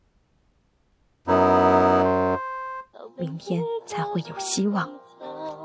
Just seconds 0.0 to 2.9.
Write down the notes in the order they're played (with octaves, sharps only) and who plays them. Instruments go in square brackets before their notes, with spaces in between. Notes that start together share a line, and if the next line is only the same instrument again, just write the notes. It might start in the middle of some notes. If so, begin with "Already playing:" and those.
[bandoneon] F#2 [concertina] B3 D#4 E4
[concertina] C5